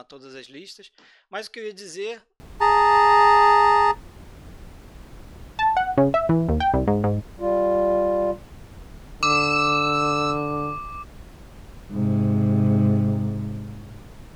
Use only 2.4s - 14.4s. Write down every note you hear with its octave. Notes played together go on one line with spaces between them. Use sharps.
G#4 A5 A#5
A5
F#5
C#3
E5
E3
D#2
G5
C2
G#2
G#2
G3 F4
D3 D6 E6
G#2 C3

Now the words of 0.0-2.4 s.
todas as listas. Mas o que eu ia dizer